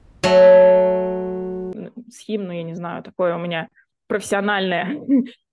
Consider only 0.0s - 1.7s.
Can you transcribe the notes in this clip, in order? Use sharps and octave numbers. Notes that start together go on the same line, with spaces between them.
F#3 A3